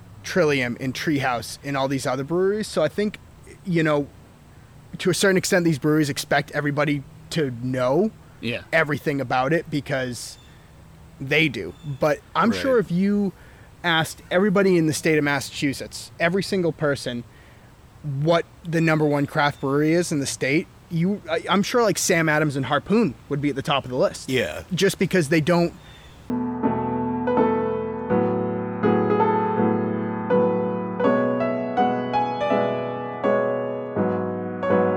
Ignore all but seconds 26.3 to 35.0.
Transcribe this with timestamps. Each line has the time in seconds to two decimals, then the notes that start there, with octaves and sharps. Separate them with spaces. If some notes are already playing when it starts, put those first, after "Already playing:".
Already playing: E2 B2 A3
26.63 E2 B2 A3
27.27 B4
27.37 E2 B2 A3 A4
28.10 A2 F#3 B3
28.83 A2 F#3 B3 G#4
29.10 G#4
29.20 A4
29.57 A2 F#3 B3
30.30 A2 F#3 B3 B4
31.00 B4
31.04 B2 G#3 B3 C#5
31.40 E5
31.77 B2 G#3 B3 F#5
32.13 G#5
32.41 D5
32.50 B2 G#3 B3 E5
33.23 B2 G#3 B3 C#5
33.96 G#2 F#3 B3
34.63 C#5
34.70 G#2 F#3 B3 B4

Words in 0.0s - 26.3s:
Trillium and Treehouse and all these other breweries. So I think, you know, to a certain extent, these breweries expect everybody to know Yeah. everything about it because they do. But I'm Right. sure if you asked everybody in the state of Massachusetts, every single person, what the number one craft brewery is in the state, you, I, I'm sure like Sam Adams and Harpoon would be at the top of the list. Yeah. Just because they don't,